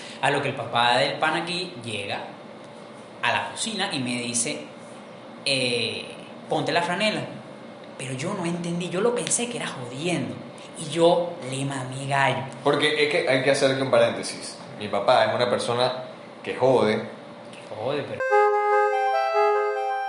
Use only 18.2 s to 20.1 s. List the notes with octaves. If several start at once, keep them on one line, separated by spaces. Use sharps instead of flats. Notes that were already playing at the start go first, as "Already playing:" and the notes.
Already playing: C5
G#4
G#4
C5
G5
E5
G#4
C5
G5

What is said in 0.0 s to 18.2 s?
A lo que el papá del pan aquí llega a la cocina y me dice, eh, ponte la franela. Pero yo no entendí, yo lo pensé que era jodiendo. Y yo le mamé gallo. Porque es que hay que hacer un paréntesis. Mi papá es una persona que jode, Que jode, pero...